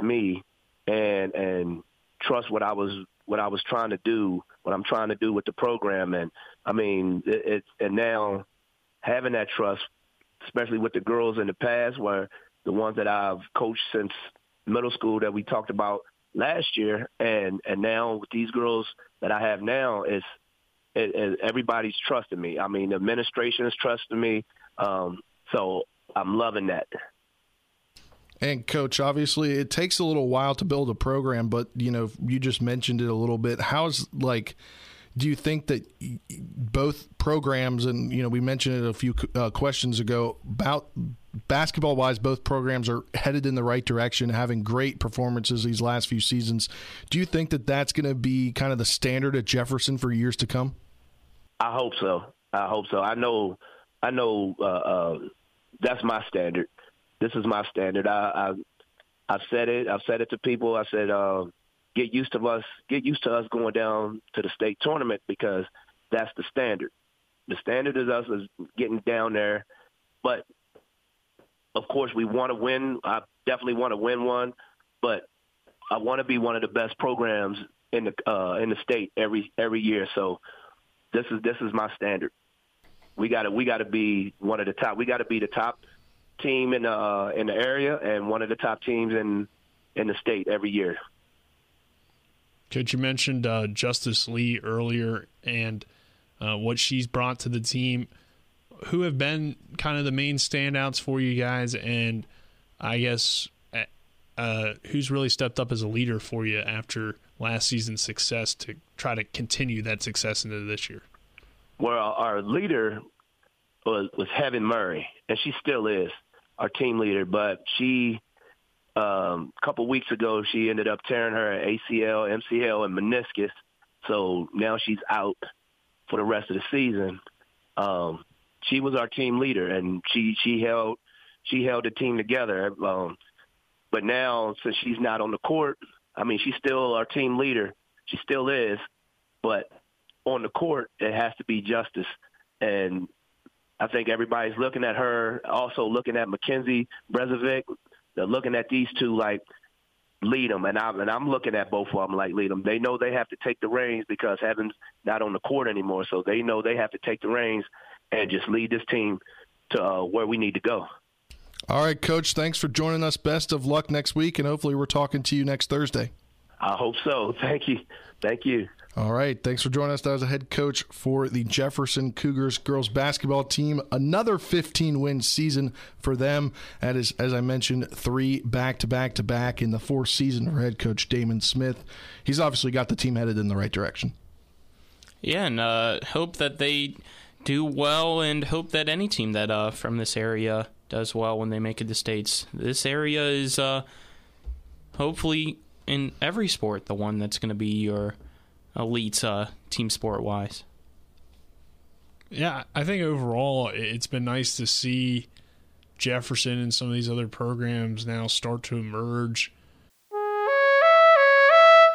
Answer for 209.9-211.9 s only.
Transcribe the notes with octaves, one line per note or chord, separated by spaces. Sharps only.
G#4
C#5
E5
C#5
E5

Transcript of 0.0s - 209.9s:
me and and trust what I was what I was trying to do, what I'm trying to do with the program. And I mean, it, it and now having that trust, especially with the girls in the past, were the ones that I've coached since middle school that we talked about last year, and and now with these girls that I have now, is it, it, everybody's trusting me. I mean, the administration is trusting me, um, so I'm loving that. And coach, obviously it takes a little while to build a program, but you know, you just mentioned it a little bit. How's like do you think that both programs and you know we mentioned it a few uh, questions ago about basketball wise both programs are headed in the right direction having great performances these last few seasons. Do you think that that's going to be kind of the standard at jefferson for years to come? I hope so. I hope so. I know i know uh, uh, that's my standard this is my standard. I, I I've said it. I've said it to people. I said, uh, get used to us. Get used to us going down to the state tournament because that's the standard. The standard is us is getting down there, but of course we want to win. I definitely want to win one, but I want to be one of the best programs in the uh, in the state every every year. So this is this is my standard. We got to we got to be one of the top. We got to be the top team in the uh, in the area and one of the top teams in in the state every year. Coach, you mentioned uh, Justice Lee earlier and uh, what she's brought to the team. Who have been kind of the main standouts for you guys, and I guess uh, uh who's really stepped up as a leader for you after last season's success to try to continue that success into this year? Well, our leader was, was Heaven Murray, and she still is our team leader, but she um, a couple weeks ago she ended up tearing her ACL, MCL, and meniscus. So now she's out for the rest of the season. Um, she was our team leader, and she she held she held the team together. Um, but now since she's not on the court, I mean she's still our team leader. She still is, but on the court it has to be justice, and I think everybody's looking at her, also looking at Mackenzie Brezovic. They're looking at these two like lead them, and I'm and I'm looking at both of them like lead them. They know they have to take the reins because Heaven's not on the court anymore, so they know they have to take the reins and just lead this team to uh, where we need to go. All right, Coach. Thanks for joining us. Best of luck next week, and hopefully we're talking to you next Thursday. I hope so. Thank you. Thank you. All right. Thanks for joining us. That was a head coach for the Jefferson Cougars girls basketball team. Another 15 win season for them. That is, as I mentioned, three back to back to back in the fourth season for head coach Damon Smith. He's obviously got the team headed in the right direction. Yeah, and uh, hope that they do well and hope that any team that uh, from this area does well when they make it to states. This area is uh, hopefully in every sport the one that's going to be your elite uh, team sport wise. Yeah, I think overall it's been nice to see Jefferson and some of these other programs now start to emerge